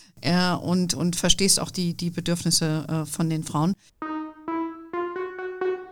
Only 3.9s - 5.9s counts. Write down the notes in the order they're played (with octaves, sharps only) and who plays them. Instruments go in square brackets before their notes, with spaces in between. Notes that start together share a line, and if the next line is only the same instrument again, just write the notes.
[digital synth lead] D#4
E4
F4
F#4
F#4
F#4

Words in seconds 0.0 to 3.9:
Äh, und, und verstehst auch die, die Bedürfnisse äh, von den Frauen.